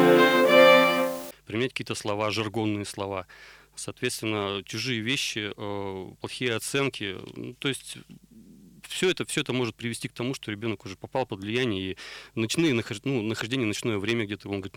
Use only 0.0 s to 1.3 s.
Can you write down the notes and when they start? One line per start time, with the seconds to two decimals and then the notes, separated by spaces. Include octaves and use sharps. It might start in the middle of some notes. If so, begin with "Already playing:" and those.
Already playing: D3 F3 C4
0.18 C5
0.48 F3 C4 D5